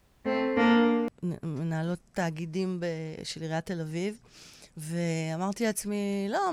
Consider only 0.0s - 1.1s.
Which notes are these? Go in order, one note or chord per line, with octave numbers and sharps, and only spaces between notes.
A3 C4
A#3 D4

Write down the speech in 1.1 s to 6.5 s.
כן. מנהלות תאגידים ב... של עיריית תל אביב, ואמרתי לעצמי, לא,